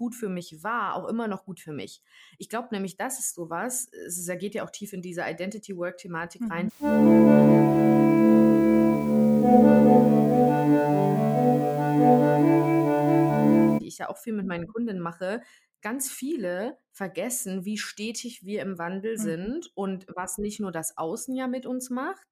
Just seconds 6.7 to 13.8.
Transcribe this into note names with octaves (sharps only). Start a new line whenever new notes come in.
D2 D4
E4
D3 D4
E4
D2 E4
D2
D2
D2
D2 B3
D4
D3 B3
A3
D3 B3
D4
D3 D4
G3
D3 A3
B3
D3
D4
D3 B3
D4
D3 E4
E4
D3 D4
E4
D2 D4
E4